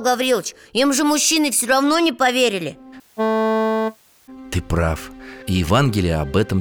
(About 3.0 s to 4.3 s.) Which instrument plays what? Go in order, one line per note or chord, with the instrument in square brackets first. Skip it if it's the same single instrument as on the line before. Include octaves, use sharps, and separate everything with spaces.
[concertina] A3